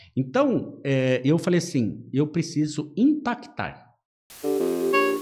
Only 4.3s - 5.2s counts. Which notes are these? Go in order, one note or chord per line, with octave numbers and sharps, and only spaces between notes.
D3 G4
F2
G4
A#1 C#5